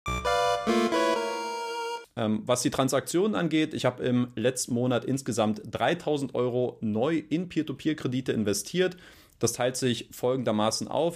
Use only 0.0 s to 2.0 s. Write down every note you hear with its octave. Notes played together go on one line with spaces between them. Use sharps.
B1 D6
B4 D5 F5
A3 A#3 F4
E4 B4 C#5
A#4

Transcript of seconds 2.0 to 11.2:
Ähm, was die Transaktionen angeht, ich habe im letzten Monat insgesamt 3000 Euro neu in Peer-to-Peer-Kredite investiert. Das teilt sich folgendermaßen auf.